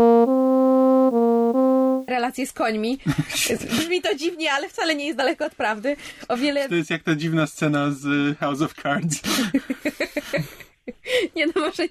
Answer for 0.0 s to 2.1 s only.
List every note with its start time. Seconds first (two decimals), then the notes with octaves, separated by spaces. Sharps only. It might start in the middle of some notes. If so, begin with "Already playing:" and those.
Already playing: A#3
0.27 C4
1.12 A#3
1.54 C4